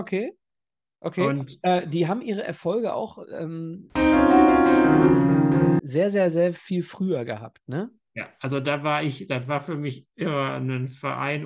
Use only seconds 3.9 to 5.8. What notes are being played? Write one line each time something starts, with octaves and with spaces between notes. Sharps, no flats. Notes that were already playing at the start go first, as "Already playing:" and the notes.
C4 D#4
C#4 F4
D#4 F#4
C#4 F4
C4 D#4
D#3 F#3
F#3
C#3 F3
D#3
F3
D#3